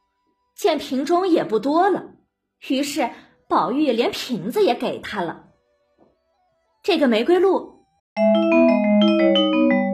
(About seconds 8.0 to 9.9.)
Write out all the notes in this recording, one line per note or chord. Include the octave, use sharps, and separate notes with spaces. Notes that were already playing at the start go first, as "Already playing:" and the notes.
G#3 E5
E4
E5
B3
G#3 D#5
G#3
E4
D#5
G3 C#5
D#4
B3
G3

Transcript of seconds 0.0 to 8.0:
见瓶中也不多了，于是宝玉连瓶子也给他了。这个玫瑰露，